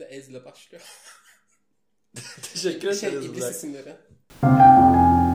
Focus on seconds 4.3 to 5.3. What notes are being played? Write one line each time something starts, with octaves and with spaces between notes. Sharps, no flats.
C3 F5
G5
F2 G5
G#5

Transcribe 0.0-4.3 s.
Ez'le başlıyor. Teşekkür şey ederiz iblis Burak. isimleri.